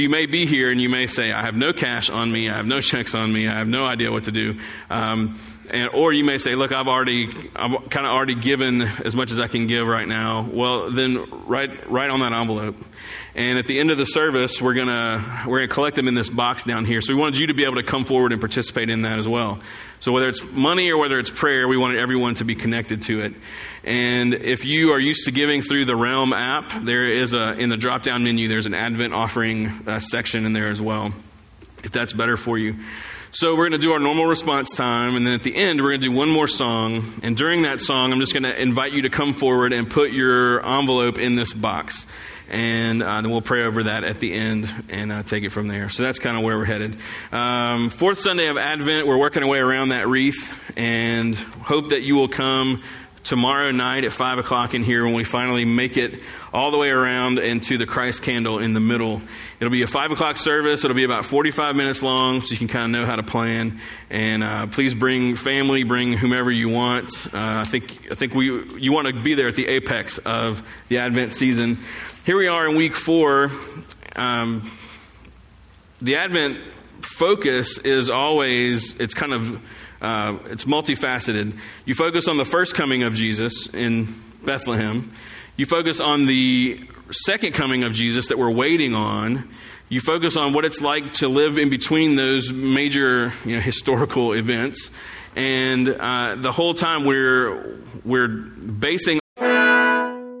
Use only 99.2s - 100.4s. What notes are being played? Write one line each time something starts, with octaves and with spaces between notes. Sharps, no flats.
B2 A3 B3 E4 B4